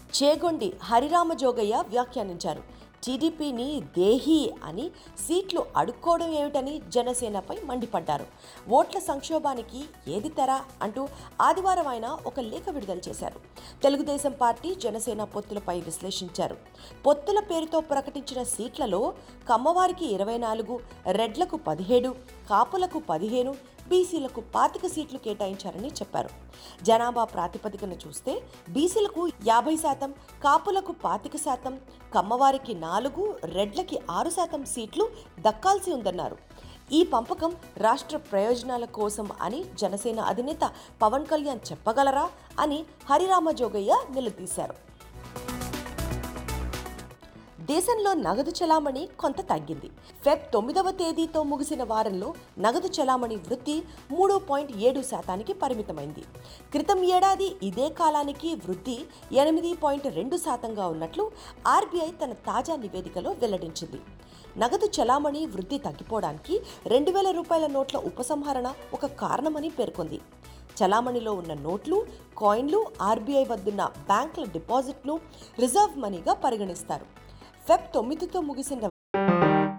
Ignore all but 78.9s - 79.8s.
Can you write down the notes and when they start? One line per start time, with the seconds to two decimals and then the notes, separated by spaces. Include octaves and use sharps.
79.14 G3
79.28 F3
79.42 D#3 G3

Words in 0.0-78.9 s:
చేగొండి హరిరామ జోగయ్య వ్యాఖ్యానించారు. టీడీపీని దేహి అని సీట్లు అడుక్కోవడం ఏమిటని జనసేనపై మండిపడ్డారు. ఓట్ల సంక్షోభానికి ఏది తెర అంటూ ఆదివారం ఆయన ఒక లేఖ విడుదల చేశారు. తెలుగుదేశం పార్టీ జనసేన పొత్తులపై విశ్లేషించారు. పొత్తుల పేరుతో ప్రకటించిన సీట్లలో కమ్మవారికి ఇరవై నాలుగు రెడ్లకు పదిహేడు కాపులకు పదిహేను బీసీలకు పాతిక సీట్లు కేటాయించారని చెప్పారు. జనాభా ప్రాతిపదికన చూస్తే బీసీలకు యాభై శాతం కాపులకు పాతిక శాతం కమ్మవారికి నాలుగు రెడ్లకి ఆరు శాతం సీట్లు దక్కాల్సి ఉందన్నారు. ఈ పంపకం రాష్ట్ర ప్రయోజనాల కోసం అని జనసేన అధినేత పవన్ కళ్యాణ్ చెప్పగలరా అని హరిరామ జోగయ్య నిలదీశారు. దేశంలో నగదు చలామణి కొంత తగ్గింది. ఫెబ్ తొమ్మిదవ తేదీతో ముగిసిన వారంలో నగదు చలామణి వృద్ధి మూడు పాయింట్ ఏడు శాతానికి పరిమితమైంది. క్రితం ఏడాది ఇదే కాలానికి వృద్ధి ఎనిమిది పాయింట్ రెండు శాతంగా ఉన్నట్లు ఆర్బీఐ తన తాజా నివేదికలో వెల్లడించింది. నగదు చలామణి వృద్ధి తగ్గిపోవడానికి రెండు వేల రూపాయల నోట్ల ఉపసంహరణ ఒక కారణమని పేర్కొంది. చలామణిలో ఉన్న నోట్లు కాయిన్లు ఆర్బీఐ వద్దున్న బ్యాంకుల డిపాజిట్ను రిజర్వ్ మనీగా పరిగణిస్తారు. ఫెబ్ తొమ్మిదితో ముగిసిన